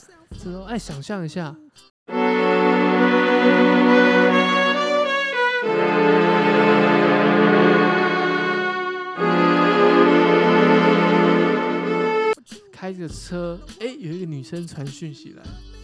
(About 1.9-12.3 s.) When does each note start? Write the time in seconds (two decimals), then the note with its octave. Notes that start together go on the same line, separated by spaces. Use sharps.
2.11 F#3 B3 D4 A4
2.99 B4
3.88 B4
4.32 C#5
4.77 D5
5.06 C#5
5.35 B4
5.65 D3 F3 G#3 A4
7.42 F#4
9.18 F3 G#3 B3 D4 G#4
10.07 A4
11.84 A4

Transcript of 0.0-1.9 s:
这时候，哎，想象一下，